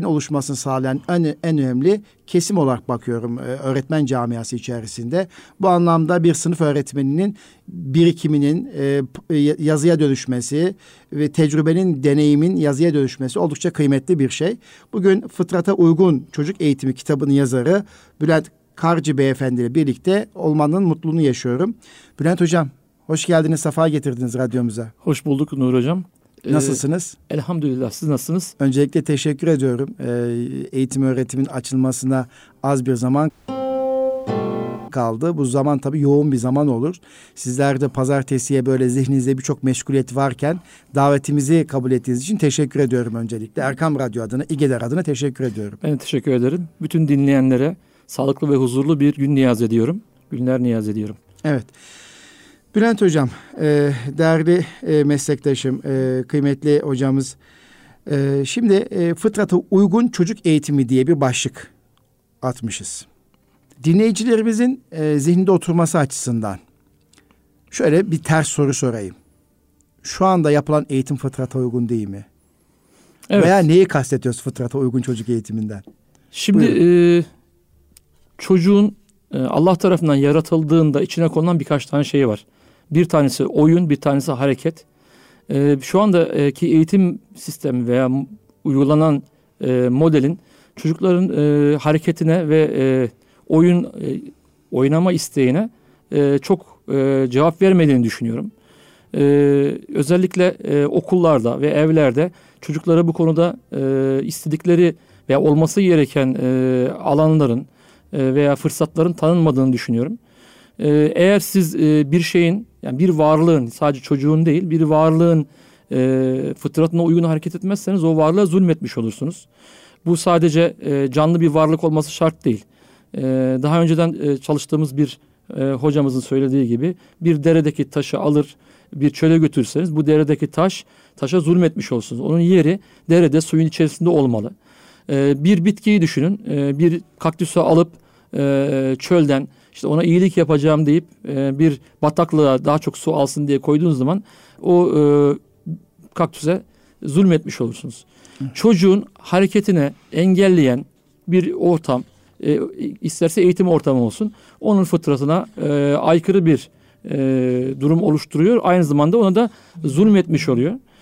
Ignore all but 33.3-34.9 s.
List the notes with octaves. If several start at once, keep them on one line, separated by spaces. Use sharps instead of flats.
C4
B2 G3 A3 F4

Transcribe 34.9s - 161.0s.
kaldı. Bu zaman tabii yoğun bir zaman olur. Sizler de pazartesiye böyle zihninizde birçok meşguliyet varken davetimizi kabul ettiğiniz için teşekkür ediyorum öncelikle. Erkam Radyo adına, İGEDER adına teşekkür ediyorum. Ben teşekkür ederim. Bütün dinleyenlere sağlıklı ve huzurlu bir gün niyaz ediyorum. Günler niyaz ediyorum. Evet. Bülent Hocam, e, değerli e, meslektaşım, e, kıymetli hocamız ee, şimdi e, fıtrata uygun çocuk eğitimi diye bir başlık atmışız. Dinleyicilerimizin e, zihninde oturması açısından şöyle bir ters soru sorayım. Şu anda yapılan eğitim fıtrata uygun değil mi? Evet. Veya neyi kastediyoruz fıtrata uygun çocuk eğitiminden? Şimdi e, çocuğun e, Allah tarafından yaratıldığında içine konulan birkaç tane şey var. Bir tanesi oyun, bir tanesi hareket, e, şu andaki eğitim sistemi veya uygulanan e, modelin çocukların e, hareketine ve e, oyun e, oynama isteğine e, çok e, cevap vermediğini düşünüyorum. E, özellikle e, okullarda ve evlerde çocuklara bu konuda e, istedikleri veya olması gereken e, alanların e, veya fırsatların tanınmadığını düşünüyorum. E, eğer siz e, bir şeyin yani bir varlığın sadece çocuğun değil bir varlığın e, fıtratına uygun hareket etmezseniz o varlığa zulmetmiş olursunuz. Bu sadece e, canlı bir varlık olması şart değil. E, daha önceden e, çalıştığımız bir e, hocamızın söylediği gibi bir deredeki taşı alır bir çöle götürseniz bu deredeki taş taşa zulmetmiş olursunuz. Onun yeri derede suyun içerisinde olmalı. E, bir bitkiyi düşünün. E, bir kaktüsü alıp e, çölden işte ona iyilik yapacağım deyip e, bir bataklığa daha çok su alsın diye koyduğunuz zaman o e, kaktüse zulmetmiş olursunuz. Hı. Çocuğun hareketine engelleyen bir ortam, e, isterse eğitim ortamı olsun, onun fıtratına e, aykırı bir e, durum oluşturuyor. Aynı zamanda ona da zulmetmiş oluyor